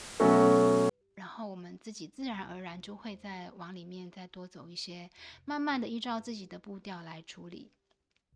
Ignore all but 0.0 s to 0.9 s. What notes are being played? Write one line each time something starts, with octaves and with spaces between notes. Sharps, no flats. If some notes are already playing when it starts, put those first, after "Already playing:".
B2 F#3 A3 C#4 F#4